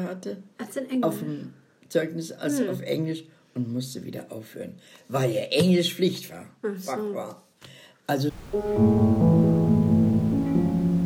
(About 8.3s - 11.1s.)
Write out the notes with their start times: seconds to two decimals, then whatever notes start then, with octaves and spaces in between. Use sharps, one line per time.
8.53 G#3
8.76 A2
8.97 A2
9.21 E3
9.43 G#3
9.65 A2
9.88 A2
10.09 E3
10.32 C#4
10.55 F3